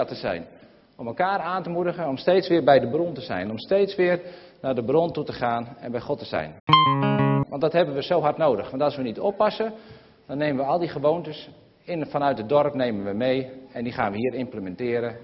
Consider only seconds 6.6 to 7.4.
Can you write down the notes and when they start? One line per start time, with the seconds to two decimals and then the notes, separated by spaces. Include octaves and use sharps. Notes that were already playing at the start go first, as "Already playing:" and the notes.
6.69 D#3 C6
6.86 C#3
7.03 G#3
7.19 C#3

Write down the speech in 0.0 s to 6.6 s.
te zijn. Om elkaar aan te moedigen om steeds weer bij de bron te zijn. Om steeds weer naar de bron toe te gaan en bij God te zijn.